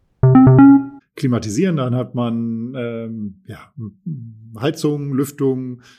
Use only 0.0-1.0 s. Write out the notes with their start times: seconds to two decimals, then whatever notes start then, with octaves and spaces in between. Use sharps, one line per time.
0.23 C3
0.35 C4
0.47 C3
0.58 C#4